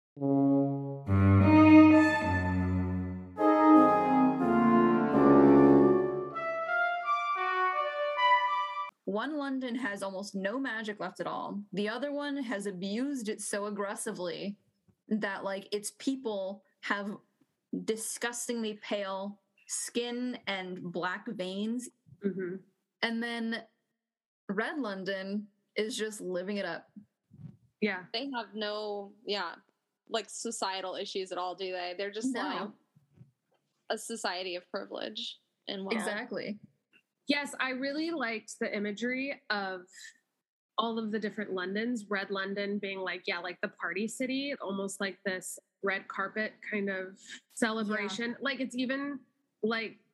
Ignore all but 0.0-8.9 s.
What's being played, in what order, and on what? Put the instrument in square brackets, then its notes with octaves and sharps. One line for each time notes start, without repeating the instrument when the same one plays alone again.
[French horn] C#3
[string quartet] G2
D#4
A5
F#2
[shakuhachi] D#4 [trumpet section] G#4 [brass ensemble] A4 C5 D#5
[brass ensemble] F#2 D#3 [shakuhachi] C4
[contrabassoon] F2 [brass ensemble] D3 A3 [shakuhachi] A#3 [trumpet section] F4
[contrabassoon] C#2 [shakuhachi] F#4 [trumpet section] D5
[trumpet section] E5
F5
D6
F#4
D5
B5
D6